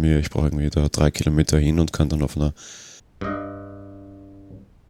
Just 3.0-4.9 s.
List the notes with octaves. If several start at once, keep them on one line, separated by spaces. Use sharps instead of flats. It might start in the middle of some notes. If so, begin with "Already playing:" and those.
G2 D#5